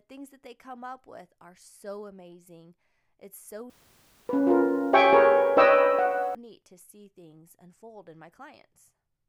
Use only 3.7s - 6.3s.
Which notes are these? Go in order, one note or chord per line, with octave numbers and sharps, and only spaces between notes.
C#4 B4
F4 A#4
G4 C#5 E5 G5 G#5 C#6
G#4 A#4 B4 C#5
D4 B4 C#5 D#5 G5 E6
F#5